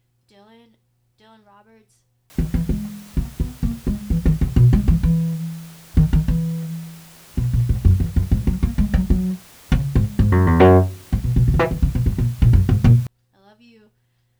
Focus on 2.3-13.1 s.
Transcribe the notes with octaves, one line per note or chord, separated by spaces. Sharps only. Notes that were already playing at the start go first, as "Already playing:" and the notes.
D#3
E3
G#3
A#3
B3
A#3
G#3
E3
D#3
C#3
B2
G#3
E3
E3
D#3
D#3
E3
B2
A#2
G#2
F#2
E2
F#2
G#2
F#3
A#3
G#3
F#3
F#3
C#3
G#2
G#2
F#2
E2
F#2
G#2
B2
B2
C#3
D#3
E3
D#3
C#3
B2
G#2
A#2
A#2
F#2
G#2
A#2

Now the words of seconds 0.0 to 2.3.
Dylan, Dylan Roberts,